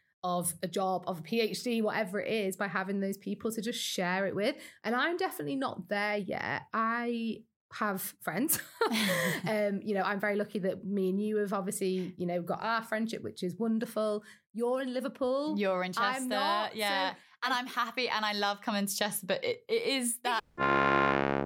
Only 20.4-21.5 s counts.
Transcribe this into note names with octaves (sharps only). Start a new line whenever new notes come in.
C#2 F4